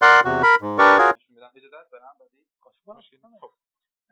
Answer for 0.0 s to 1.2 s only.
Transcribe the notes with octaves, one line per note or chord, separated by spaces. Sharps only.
A#4 D5 F#5 C6 F#6
E2 C3 F#4
A#4 B5
G#2
D4 G4 A#4 B4 D5 C#6
F4 F#4 G#4 A#4 C#5